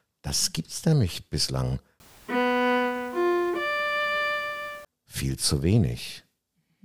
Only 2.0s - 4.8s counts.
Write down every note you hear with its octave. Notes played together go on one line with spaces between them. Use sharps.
B3
F4
D5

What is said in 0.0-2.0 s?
Das gibt's nämlich bislang